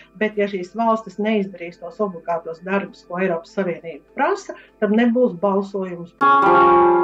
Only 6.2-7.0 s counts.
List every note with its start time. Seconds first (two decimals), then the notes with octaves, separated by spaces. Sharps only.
6.21 C#4 G#4
6.42 F3 G3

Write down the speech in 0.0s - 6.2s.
bet ja šīs valstis neizdarīs tos obligātos darbus, ko Eiropas Savienība prasa, tad nebūs balsojums